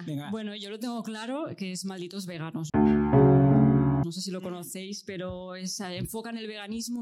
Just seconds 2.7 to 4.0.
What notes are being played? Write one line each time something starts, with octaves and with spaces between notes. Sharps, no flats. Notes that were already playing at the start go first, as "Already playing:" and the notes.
D2
C#3 F#3
D2